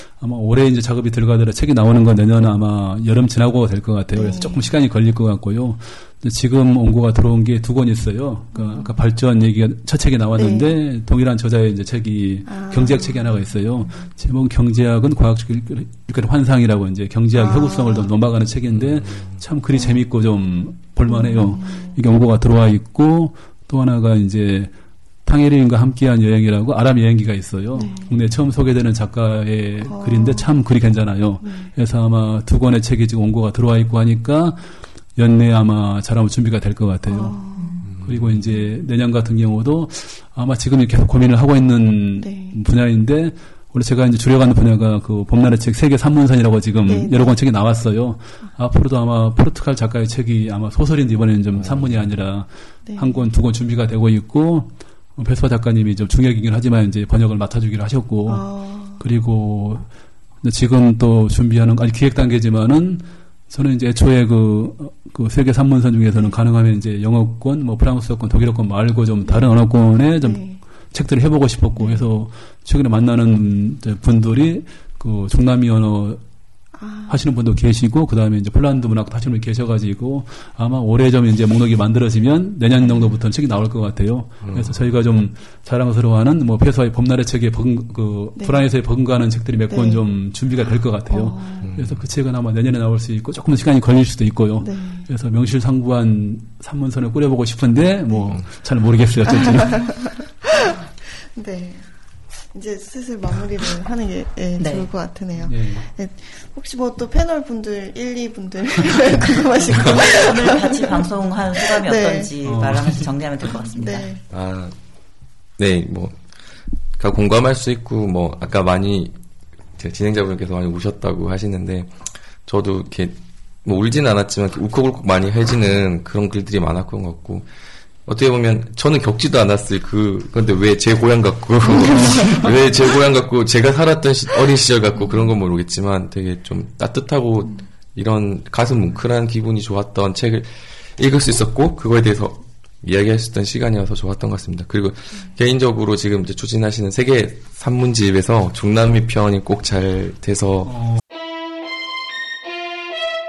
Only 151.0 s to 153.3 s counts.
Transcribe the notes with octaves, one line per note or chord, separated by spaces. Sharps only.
E4
C6
A#6
F4
E5